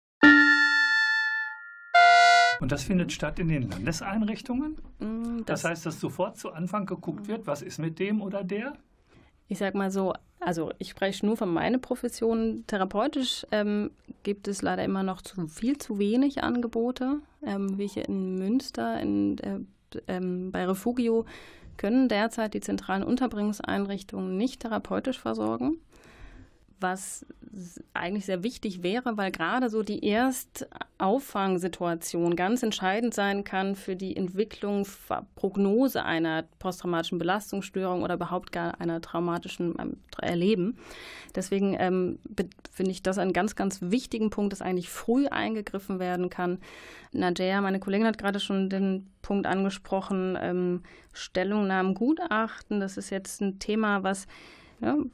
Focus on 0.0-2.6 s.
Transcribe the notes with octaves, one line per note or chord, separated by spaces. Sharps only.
D4 A5 F6 A6 A#6
B4 F5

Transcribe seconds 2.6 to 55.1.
Und das findet statt in den Landeseinrichtungen? Mm, das, das heißt, dass sofort zu Anfang geguckt wird, was ist mit dem oder der? Ich sage mal so, also ich spreche nur von meiner Profession. Therapeutisch ähm, gibt es leider immer noch zu viel zu wenig Angebote. Ähm, wie hier in Münster in, äh, ähm, bei Refugio können derzeit die zentralen Unterbringungseinrichtungen nicht therapeutisch versorgen was eigentlich sehr wichtig wäre, weil gerade so die Erstauffangsituation ganz entscheidend sein kann für die Entwicklung, Prognose einer posttraumatischen Belastungsstörung oder überhaupt gar einer traumatischen ähm, Erleben. Deswegen ähm, finde ich das einen ganz, ganz wichtigen Punkt, dass eigentlich früh eingegriffen werden kann. Nadja, meine Kollegin hat gerade schon den Punkt angesprochen, ähm, Stellungnahmen, Gutachten. Das ist jetzt ein Thema, was ja,